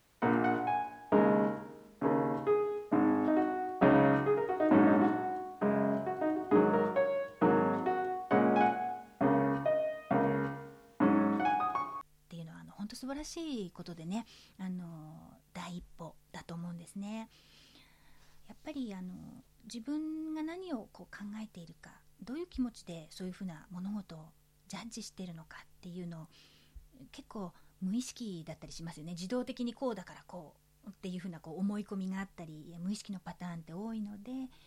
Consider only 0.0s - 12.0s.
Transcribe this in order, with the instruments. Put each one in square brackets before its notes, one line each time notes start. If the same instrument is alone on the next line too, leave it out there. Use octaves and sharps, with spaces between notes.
[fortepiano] A#1 A#2 A#3 F#5
F#5
G#5
D#2 C#3 G#3 A#4
D#2 C#3 A#3 C#4
G#4
G#1 G#2 G#3
D#4
F#4
C#2 C#3 F#3 D#4
G#4
A#4
F#4
D#4
A#1 G#2 F#3 C#4 F#4
D#4
F#4
F#2 C#3 G#3
F#4
D#4
F#4
G#2 D#3 F#3 G#4
A#4
C#5
G#1 G#2 D#3 F#3 A#3
F#4
A#2 G#3 C#4 F#5
G#5
F#5
C#2 C#3 A#3
D#5
C#2 C#3 A#3
G#2 F#3 C#4
F#5
G#5
D#6
C#6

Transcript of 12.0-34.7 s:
ていうのはあの本当素晴らしいことでねあの第一歩だと思うんですね。やっぱりあの自分が何をこう考えているかどういう気持ちでそういうふうな物事をジャッジしてるのかっていうのを結構無意識だったりしますよね自動的にこうだからこうっていうふうなこう思い込みがあったり無意識のパターンって多いので、